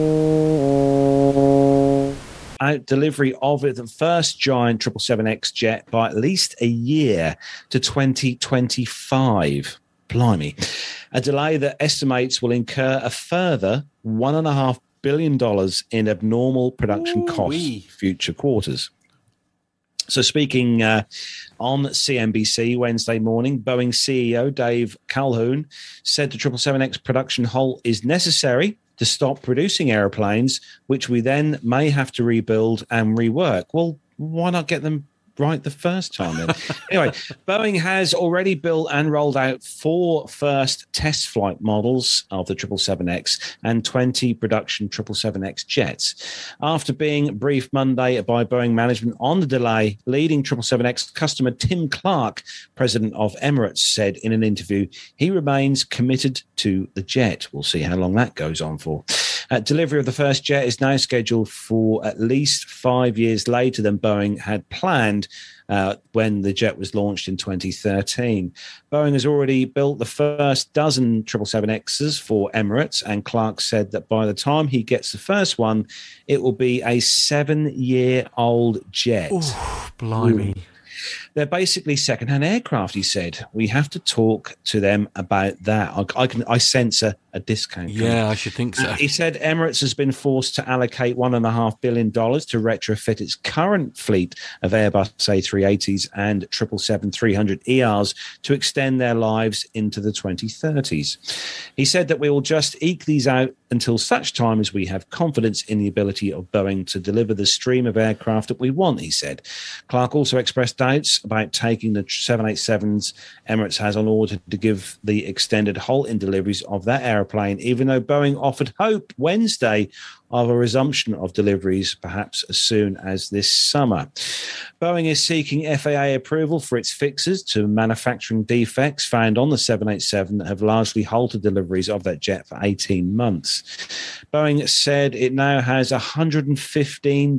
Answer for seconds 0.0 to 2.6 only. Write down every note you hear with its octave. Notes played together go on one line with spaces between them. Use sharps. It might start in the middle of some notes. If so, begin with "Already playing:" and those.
Already playing: D#3
C#3
C#3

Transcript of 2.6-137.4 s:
out delivery of the first giant 777 X jet by at least a year to 2025. Blimey. A delay that estimates will incur a further $1.5 billion in abnormal production Ooh, costs future quarters. So, speaking uh, on CNBC Wednesday morning, Boeing CEO Dave Calhoun said the 777X production halt is necessary to stop producing aeroplanes, which we then may have to rebuild and rework. Well, why not get them right the first time. Then. anyway, Boeing has already built and rolled out four first test flight models of the 777X and 20 production 777X jets. After being briefed Monday by Boeing management on the delay, leading 777X customer Tim Clark, president of Emirates, said in an interview he remains committed to the jet. We'll see how long that goes on for. Uh, delivery of the first jet is now scheduled for at least five years later than Boeing had planned. Uh, when the jet was launched in 2013. Boeing has already built the first dozen 777Xs for Emirates, and Clark said that by the time he gets the first one, it will be a seven year old jet. Ooh, blimey. Ooh. They're basically second-hand aircraft. He said we have to talk to them about that. I, I can I sense a, a discount. Yeah, I should think so. Uh, he said Emirates has been forced to allocate one and a half billion dollars to retrofit its current fleet of Airbus A380s and 777-300 ERs to extend their lives into the 2030s. He said that we will just eke these out until such time as we have confidence in the ability of Boeing to deliver the stream of aircraft that we want. He said. Clark also expressed doubts about taking the 787s Emirates has on order to give the extended halt in deliveries of that aeroplane, even though Boeing offered hope Wednesday of a resumption of deliveries perhaps as soon as this summer. Boeing is seeking FAA approval for its fixes to manufacturing defects found on the 787 that have largely halted deliveries of that jet for 18 months. Boeing said it now has 115